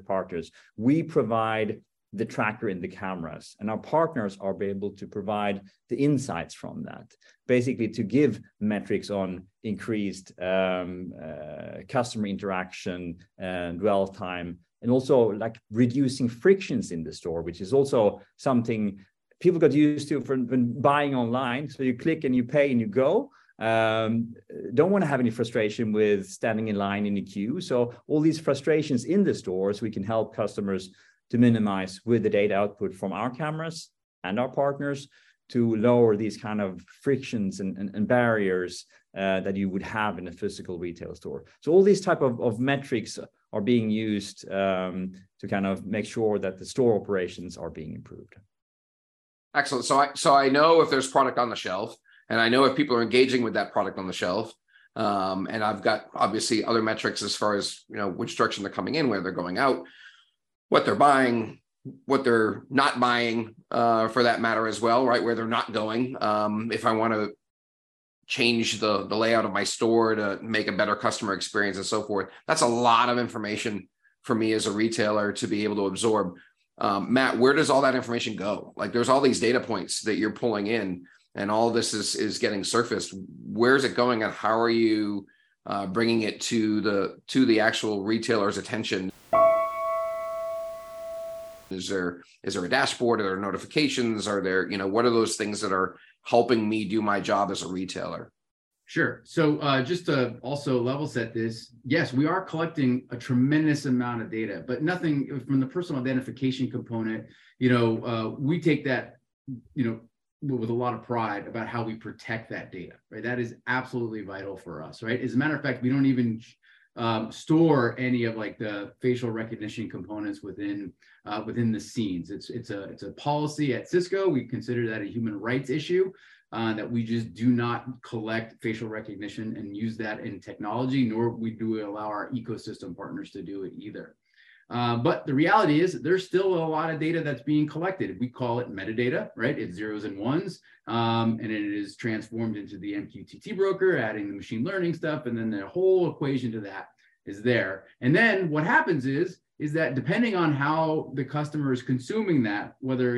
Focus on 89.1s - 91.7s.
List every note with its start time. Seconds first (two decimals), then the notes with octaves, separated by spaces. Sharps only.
89.33 E5 C#6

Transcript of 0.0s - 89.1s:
partners. We provide the tracker in the cameras, and our partners are able to provide the insights from that, basically to give metrics on increased um, uh, customer interaction and dwell time, and also like reducing frictions in the store, which is also something people got used to from buying online. So you click and you pay and you go. Um, don't want to have any frustration with standing in line in the queue. So all these frustrations in the stores, we can help customers to minimize with the data output from our cameras and our partners to lower these kind of frictions and, and, and barriers uh, that you would have in a physical retail store. So all these type of, of metrics are being used um, to kind of make sure that the store operations are being improved. Excellent. So I so I know if there's product on the shelf, and I know if people are engaging with that product on the shelf. Um, and I've got obviously other metrics as far as you know which direction they're coming in, where they're going out, what they're buying, what they're not buying, uh, for that matter as well, right? Where they're not going. Um, if I want to change the the layout of my store to make a better customer experience and so forth, that's a lot of information for me as a retailer to be able to absorb. Um, Matt, where does all that information go? Like, there's all these data points that you're pulling in, and all this is is getting surfaced. Where's it going, and how are you uh, bringing it to the to the actual retailer's attention?